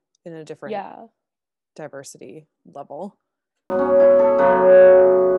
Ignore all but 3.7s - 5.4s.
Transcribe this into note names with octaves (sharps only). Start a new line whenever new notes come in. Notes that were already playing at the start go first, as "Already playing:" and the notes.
Already playing: G#2 F#3 B3
C#4
E4
A4
F#2 C#3 F#3 B4